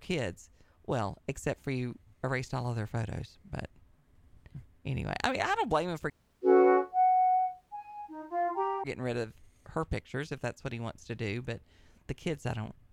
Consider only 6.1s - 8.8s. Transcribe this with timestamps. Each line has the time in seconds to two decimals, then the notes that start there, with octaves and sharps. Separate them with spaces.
6.43 C#4 F#4 A4 B4
6.93 F#5
7.74 G#5
8.07 D#4
8.28 F4
8.56 G4 G5 A#5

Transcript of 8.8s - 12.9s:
getting rid of her pictures if that's what he wants to do. But the kids, I don't,